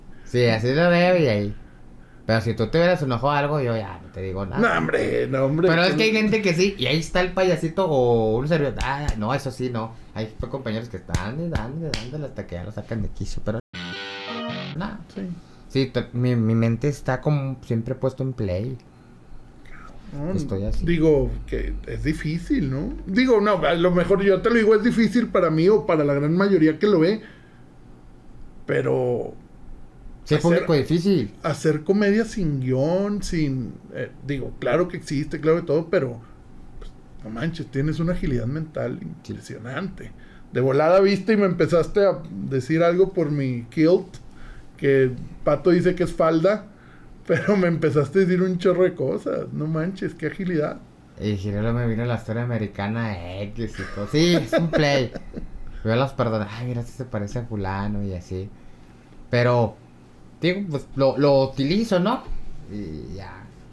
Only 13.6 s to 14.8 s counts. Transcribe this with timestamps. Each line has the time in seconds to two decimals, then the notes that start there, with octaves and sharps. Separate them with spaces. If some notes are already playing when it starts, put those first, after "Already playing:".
13.74 F2 F#6
13.93 G4 B4
14.28 A#3 D#5
14.49 C#3 F#3